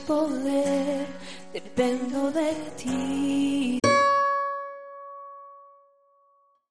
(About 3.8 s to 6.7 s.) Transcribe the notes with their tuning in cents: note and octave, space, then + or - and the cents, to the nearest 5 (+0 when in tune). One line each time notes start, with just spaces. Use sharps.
C#5 +20